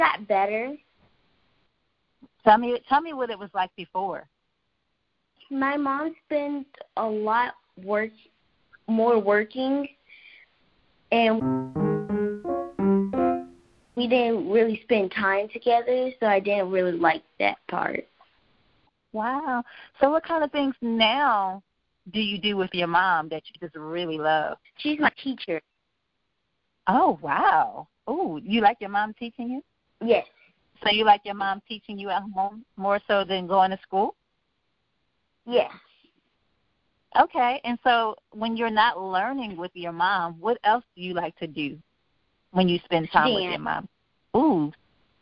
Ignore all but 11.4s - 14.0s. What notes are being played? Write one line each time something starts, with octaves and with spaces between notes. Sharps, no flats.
C3
D#3 G#3
G#3
C#4 F4
G3
C4 F4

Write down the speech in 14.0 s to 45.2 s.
we didn't really spend time together, so I didn't really like that part. Wow. So what kind of things now do you do with your mom that you just really love? She's my teacher. Oh wow! Oh, you like your mom teaching you? Yes. So you like your mom teaching you at home more so than going to school? Yes. Okay, and so when you're not learning with your mom, what else do you like to do when you spend time dance. with your mom? Ooh.